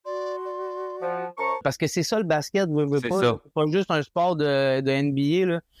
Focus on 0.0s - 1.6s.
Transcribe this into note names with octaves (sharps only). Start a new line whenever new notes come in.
F#4 D5 C6
D5
F3 F#5
F#2 C5 A5 A#5 C#6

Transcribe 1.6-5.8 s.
Parce que c'est ça le basket, veux, veux C'est pas. ça. C'est pas juste un sport de, de NBA, là.